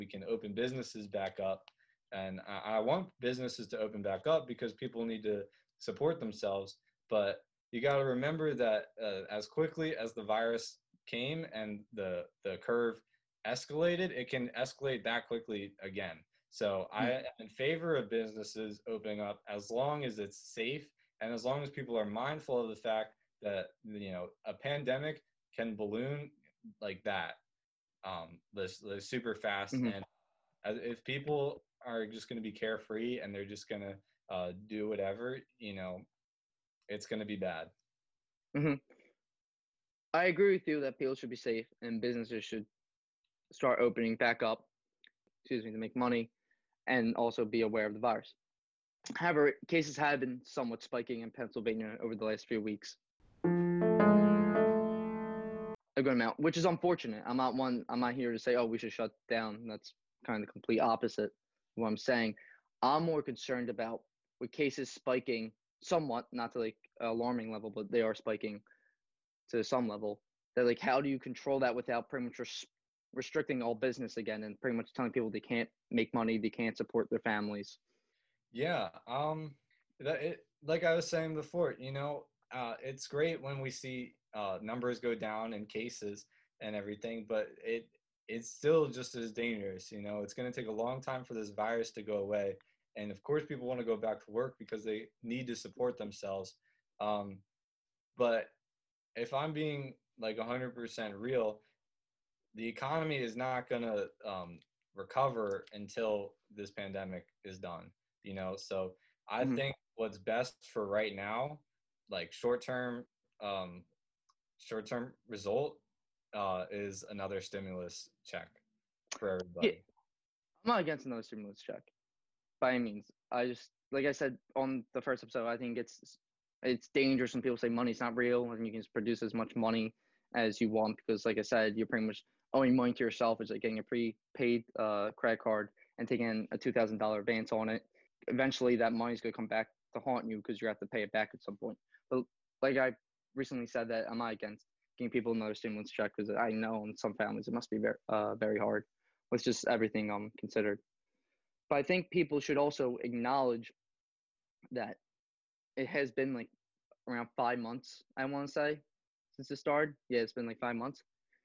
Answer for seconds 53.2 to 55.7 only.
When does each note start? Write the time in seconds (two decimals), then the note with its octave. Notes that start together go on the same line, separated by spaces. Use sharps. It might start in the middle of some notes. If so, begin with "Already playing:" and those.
53.44 F3
53.81 A3
54.00 G#3
54.55 A3